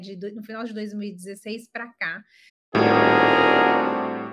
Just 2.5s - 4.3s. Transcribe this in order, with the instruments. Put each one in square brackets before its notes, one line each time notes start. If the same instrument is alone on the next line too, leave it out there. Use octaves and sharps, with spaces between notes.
[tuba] D#1 [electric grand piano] A2 G3 [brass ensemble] C4 D4 F#4 [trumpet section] G#4 A#4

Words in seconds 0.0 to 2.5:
De, no final de 2016 para cá.